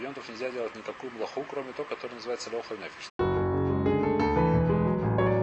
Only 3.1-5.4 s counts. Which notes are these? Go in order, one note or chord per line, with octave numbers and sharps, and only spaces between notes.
F#1 F#4
F#1
C#3
G#3
D3 G#4
A3 A4
D2 A4
E3 B4
E1
G#3
F#3
A1
F#3 C#5
D5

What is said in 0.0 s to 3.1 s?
Йомтов нельзя делать никакую млаху, кроме того, который называется Леохаль Нефиш.